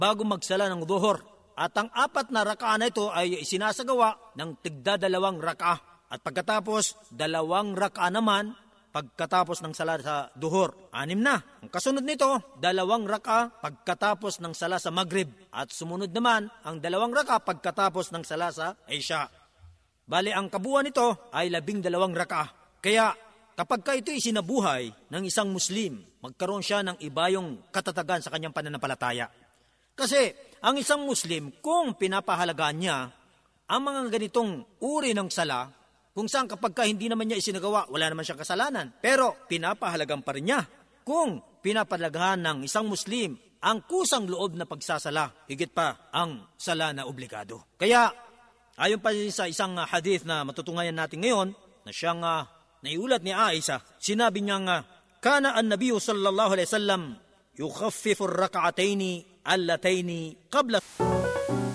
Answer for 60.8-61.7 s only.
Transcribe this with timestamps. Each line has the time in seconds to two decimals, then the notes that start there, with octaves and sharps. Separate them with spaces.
61.00 E2 B2 F#3 A4
61.12 C#5
61.24 B4
61.36 C#5
61.48 B2 G3 C#4